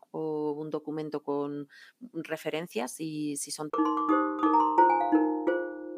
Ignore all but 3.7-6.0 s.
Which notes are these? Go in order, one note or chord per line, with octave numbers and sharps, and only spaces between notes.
D#4 A#4 D6
C6
D6
D#4 G4 C5 D#6
D#6
D#4 A#4 D6
A#5
C6
F4 G#4 C5 A#5
G#5
F5
D#4 A#4
F4 G#4 C5